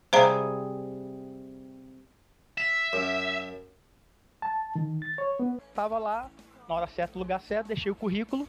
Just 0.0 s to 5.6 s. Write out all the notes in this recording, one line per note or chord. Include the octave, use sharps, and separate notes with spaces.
C3 G3 G#4 C5 F5 A#5
E5
F#2
A5
D#3
A6
C#5
B3